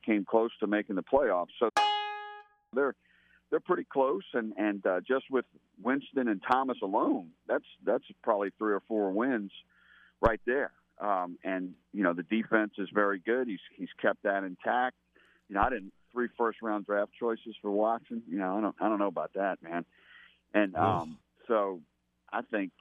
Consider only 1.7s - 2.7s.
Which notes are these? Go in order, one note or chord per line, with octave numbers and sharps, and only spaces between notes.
G#4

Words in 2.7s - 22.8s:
they're they're pretty close. And and uh, just with Winston and Thomas alone, that's that's probably three or four wins right there. um, and you know the defense is very good. He's he's kept that intact. You know, I didn't three first round draft choices for Watson. You know, I don't I don't know about that, man. And um, so I think